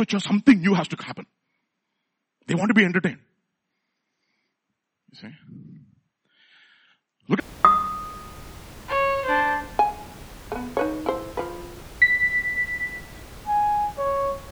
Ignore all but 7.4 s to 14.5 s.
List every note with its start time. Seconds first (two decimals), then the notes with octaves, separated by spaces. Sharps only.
7.65 D#6
8.89 C#5
9.25 D4 C5
9.79 G#5
10.52 A3 B3
10.77 D#4 B4 C#5
11.06 E4 C5
11.37 F3 B4
12.02 B6
13.47 G#5
13.98 C#5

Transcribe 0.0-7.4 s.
to church, something new has to happen. They want to be entertained. You see? Look